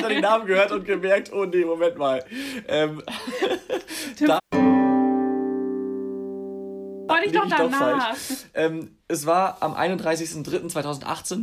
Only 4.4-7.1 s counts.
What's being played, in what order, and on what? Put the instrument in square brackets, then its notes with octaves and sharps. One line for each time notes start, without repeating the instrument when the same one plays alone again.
[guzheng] G2 G3 [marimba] C4 A4 C#5